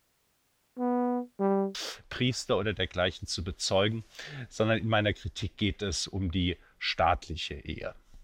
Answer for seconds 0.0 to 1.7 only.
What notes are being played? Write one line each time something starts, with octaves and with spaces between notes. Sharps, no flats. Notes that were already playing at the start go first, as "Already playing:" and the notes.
B3
G3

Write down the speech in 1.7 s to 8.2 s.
Priester oder dergleichen zu bezeugen, sondern in meiner Kritik geht es um die staatliche Ehe.